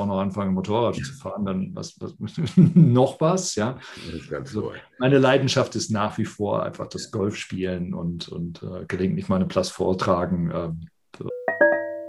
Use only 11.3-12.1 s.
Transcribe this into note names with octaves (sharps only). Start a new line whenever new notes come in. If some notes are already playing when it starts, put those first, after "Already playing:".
Already playing: B4
E5
E4 D5
E5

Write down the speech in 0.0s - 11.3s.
noch anfange, Motorrad zu fahren, dann was, was noch was, ja. Also, meine Leidenschaft ist nach wie vor einfach das Golfspielen und, und äh, gelegentlich mal eine Plus vortragen. Ähm,